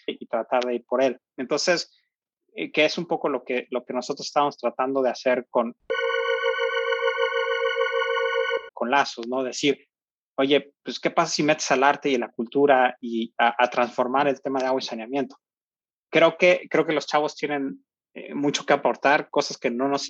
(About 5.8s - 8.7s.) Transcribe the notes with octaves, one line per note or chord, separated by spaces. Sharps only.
A#4 C5 C#6 F#6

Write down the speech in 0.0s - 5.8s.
Y tratar de ir por él. Entonces, eh, que es un poco lo que, lo que nosotros estamos tratando de hacer con,